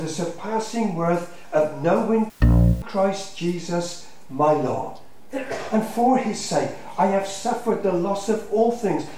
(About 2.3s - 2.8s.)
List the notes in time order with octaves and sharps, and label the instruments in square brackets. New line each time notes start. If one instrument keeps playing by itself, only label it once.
[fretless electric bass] A#1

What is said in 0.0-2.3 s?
the surpassing worth of knowing